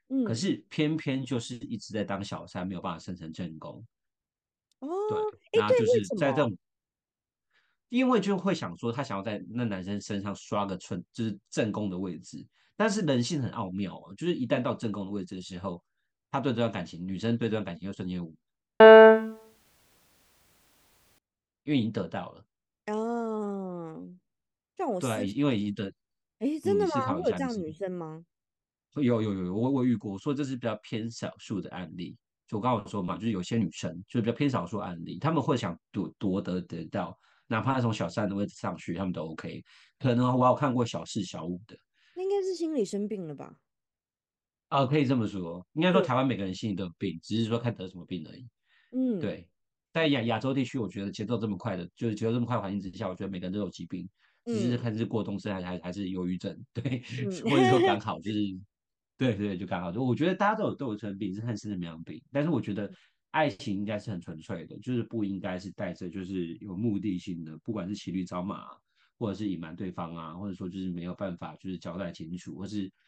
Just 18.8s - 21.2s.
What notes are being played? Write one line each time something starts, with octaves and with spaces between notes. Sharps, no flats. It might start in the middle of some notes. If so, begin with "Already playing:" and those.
Already playing: A3